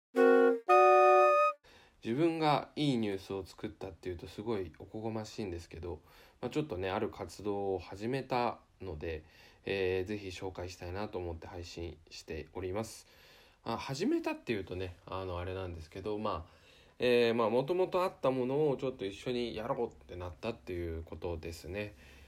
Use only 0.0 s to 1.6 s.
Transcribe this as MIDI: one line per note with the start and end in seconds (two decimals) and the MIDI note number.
0.16 0.51 60
0.16 0.48 66
0.16 0.48 70
0.69 1.30 66
0.69 1.43 74
0.69 1.49 87